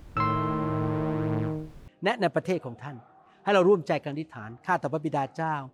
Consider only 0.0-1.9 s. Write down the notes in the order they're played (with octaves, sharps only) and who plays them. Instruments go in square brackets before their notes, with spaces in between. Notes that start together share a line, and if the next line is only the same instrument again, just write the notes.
[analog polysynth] A2 [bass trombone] D#3 [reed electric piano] C6 E6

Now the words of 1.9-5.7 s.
และในประเทศของท่านให้เราร่วมใจกันอธิษฐานข้าแต่พระบิดาเจ้า